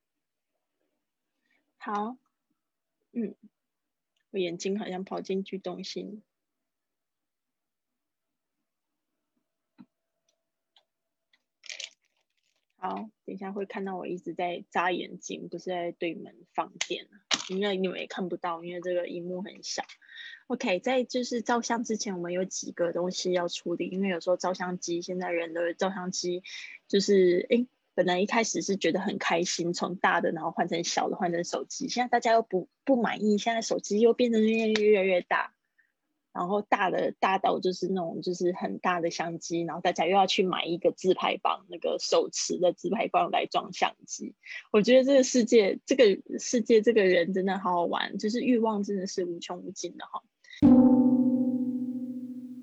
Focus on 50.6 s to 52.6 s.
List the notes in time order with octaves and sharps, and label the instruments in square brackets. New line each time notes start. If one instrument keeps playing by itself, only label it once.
[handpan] B3 C4 D4